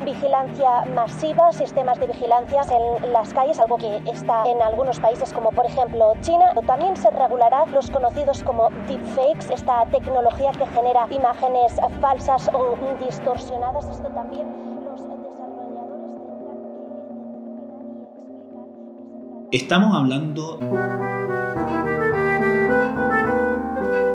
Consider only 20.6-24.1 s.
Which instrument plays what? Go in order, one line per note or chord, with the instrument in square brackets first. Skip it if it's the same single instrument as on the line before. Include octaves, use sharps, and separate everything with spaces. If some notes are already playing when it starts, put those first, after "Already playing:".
Already playing: [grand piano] B2 B3
[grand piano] G3 [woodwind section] F#4
[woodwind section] F#4
[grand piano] B3 [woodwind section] G4
[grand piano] B2 [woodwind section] F#4
[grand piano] D#2 [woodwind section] E4
[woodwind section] D#4
E4
[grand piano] D#3 [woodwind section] G4
[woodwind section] A4
[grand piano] D#2 [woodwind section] G4
[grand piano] A3 [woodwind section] G4
[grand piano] C4 [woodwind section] B4
[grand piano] D#2 [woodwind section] B4
[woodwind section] A4
[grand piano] D#2 [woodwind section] B4
[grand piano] C4
[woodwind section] C5
[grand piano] G3 [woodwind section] B4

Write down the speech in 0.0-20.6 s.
vigilancia masiva, sistemas de vigilancia en las calles, algo que está en algunos países como por ejemplo China. También se regulará los conocidos como deepfakes, esta tecnología que genera imágenes falsas o distorsionadas. Esto también Estamos hablando